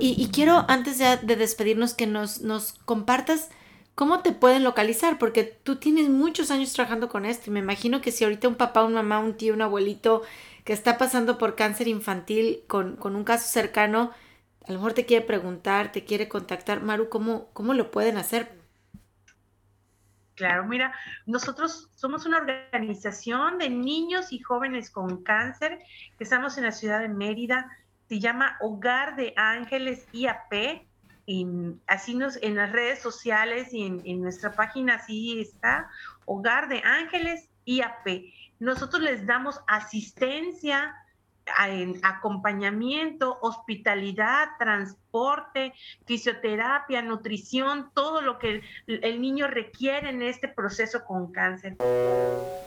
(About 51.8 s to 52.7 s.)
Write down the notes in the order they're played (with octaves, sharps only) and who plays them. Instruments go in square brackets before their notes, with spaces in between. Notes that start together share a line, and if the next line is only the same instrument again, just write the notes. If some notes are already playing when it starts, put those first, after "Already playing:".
Already playing: [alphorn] B2
[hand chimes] G4 C#5 F#5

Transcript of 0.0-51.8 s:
Y, quiero, antes ya de despedirnos, que nos, nos compartas cómo te pueden localizar, porque tú tienes muchos años trabajando con esto y me imagino que si ahorita un papá, una mamá, un tío, un abuelito que está pasando por cáncer infantil con, con un caso cercano, a lo mejor te quiere preguntar, te quiere contactar, Maru, ¿cómo, cómo lo pueden hacer? Claro, mira, nosotros somos una organización de niños y jóvenes con cáncer que estamos en la ciudad de Mérida. Se llama Hogar de Ángeles IAP. Y así nos, en las redes sociales y en, en nuestra página así está, Hogar de Ángeles IAP. Nosotros les damos asistencia en acompañamiento, hospitalidad, transporte, fisioterapia, nutrición, todo lo que el, niño requiere en este proceso con cáncer.